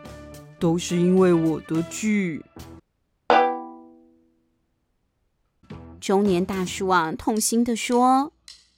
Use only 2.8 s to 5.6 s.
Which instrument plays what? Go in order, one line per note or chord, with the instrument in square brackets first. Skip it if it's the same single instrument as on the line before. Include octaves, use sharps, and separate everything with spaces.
[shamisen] B3 E4 G4